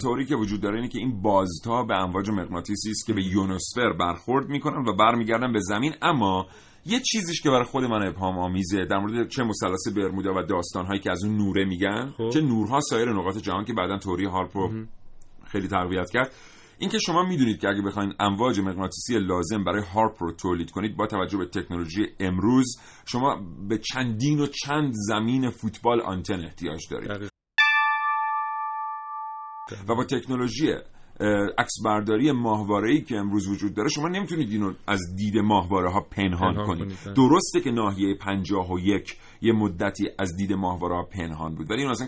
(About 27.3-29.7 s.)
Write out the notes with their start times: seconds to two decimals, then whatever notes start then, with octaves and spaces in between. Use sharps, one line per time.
27.58 A5 D6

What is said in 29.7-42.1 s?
و با تکنولوژی عکس برداری ماهواره ای که امروز وجود داره شما نمی‌تونید اینو از دید ماهواره ها پنهان, پنهان کنید. درسته که ناحیه 51 یه مدتی از دید ماهواره ها پنهان بود ولی این اصلا